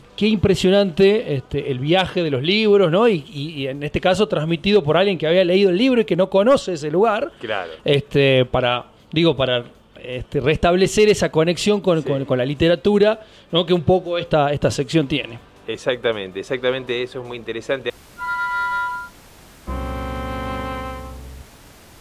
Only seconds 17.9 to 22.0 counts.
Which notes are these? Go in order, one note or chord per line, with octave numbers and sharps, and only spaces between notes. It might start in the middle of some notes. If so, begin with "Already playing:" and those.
B5 F6
C2 F#2 A#2 C4 A4